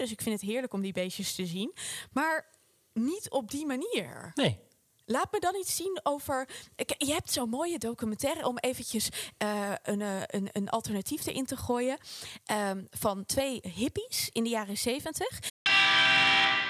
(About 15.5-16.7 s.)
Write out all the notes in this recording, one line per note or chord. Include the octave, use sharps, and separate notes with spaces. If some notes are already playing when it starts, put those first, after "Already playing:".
E4 G4